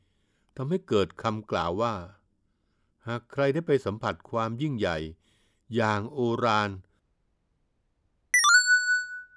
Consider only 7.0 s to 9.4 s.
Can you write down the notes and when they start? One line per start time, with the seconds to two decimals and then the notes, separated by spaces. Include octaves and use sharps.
8.34 B6
8.39 A#6
8.44 D6
8.49 F6
8.54 F#6